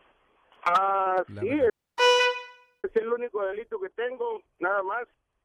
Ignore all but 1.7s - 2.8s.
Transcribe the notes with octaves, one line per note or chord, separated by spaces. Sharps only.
B4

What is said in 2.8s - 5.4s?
es el único delito que tengo, nada más.